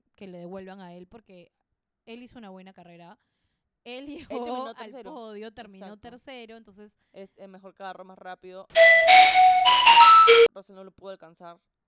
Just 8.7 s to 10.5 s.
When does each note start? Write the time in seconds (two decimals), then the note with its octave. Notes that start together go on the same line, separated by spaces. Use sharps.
8.76 E5
9.07 F#5
9.65 B5
9.86 A#5
10.00 E6
10.27 A#4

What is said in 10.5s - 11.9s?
Russell no lo pudo alcanzar.